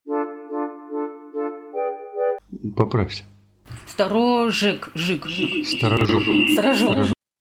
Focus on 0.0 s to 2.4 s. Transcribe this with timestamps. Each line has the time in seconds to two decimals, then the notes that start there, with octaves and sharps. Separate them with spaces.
0.06 D4 F4 A4
0.48 D4 F4 A4
0.89 D4 F4 A4
1.30 D4 F4 A4
1.72 G#4 B4 D5 G5
2.14 G#4 B4 D5 G5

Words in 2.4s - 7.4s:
Поправься. Сторожик. Жик. Жик. Сторожок. Сторожок.